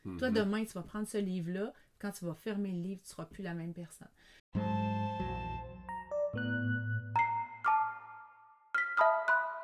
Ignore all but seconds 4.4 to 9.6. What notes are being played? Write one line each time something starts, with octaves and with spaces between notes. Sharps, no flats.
G#2 F#3 G#3 C5 A5
A#1 E2 F#3
A#5
D5
A2 B3 F#6
A#5 C7
A5 D6 F6
F6 B6
E5 A5 B5 D#6 F6
B5 C6 F#6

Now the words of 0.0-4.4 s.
Toi, demain, tu vas prendre ce livre-là, quand tu vas fermer le livre, tu ne seras plus la même personne.